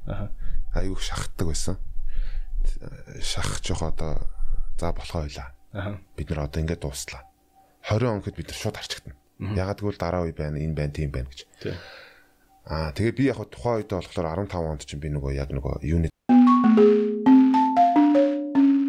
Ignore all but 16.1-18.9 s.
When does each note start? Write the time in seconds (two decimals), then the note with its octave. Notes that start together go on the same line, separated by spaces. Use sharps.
16.29 B3
16.47 C#6
16.64 A3
16.77 G#4
17.26 C4
17.54 A5
17.77 F5
17.96 D4
18.15 C#5
18.55 C#4